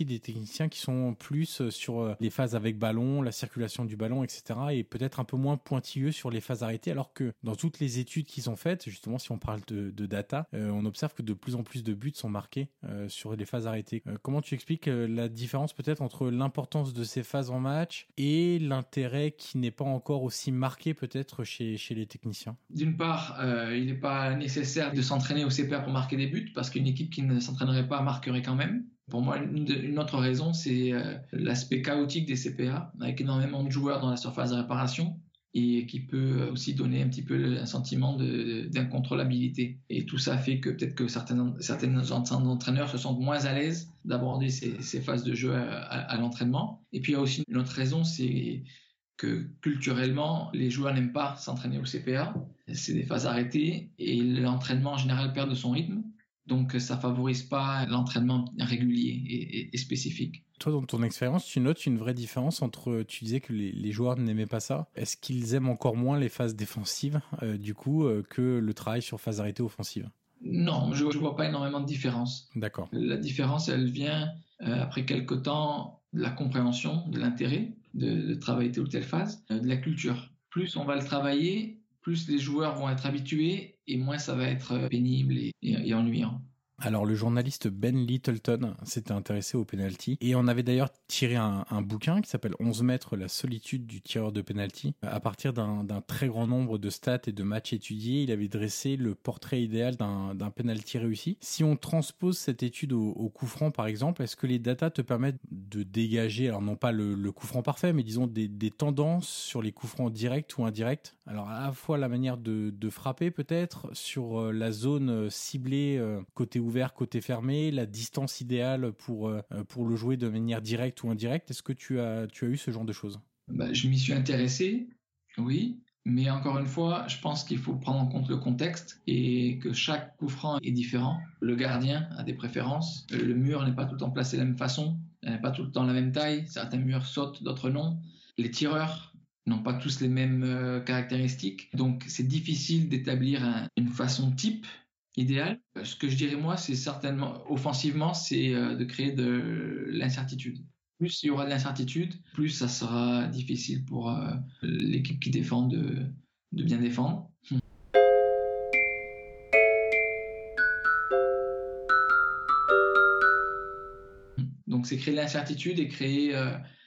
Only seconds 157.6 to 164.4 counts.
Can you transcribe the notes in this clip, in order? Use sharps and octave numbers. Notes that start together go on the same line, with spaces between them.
G#4 C5 F5
C7 D7
A4 C#5 E5 C#7 D#7
C7 D7
F#6 G#6
E6 F#6
G4 C5 F5
E6 F#6
D#6 F6
D6 E6
G4 B4 D5 D#6 F6
D#6 F6
E6 F#6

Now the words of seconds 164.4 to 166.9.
Donc c'est créer de l'incertitude et créer euh,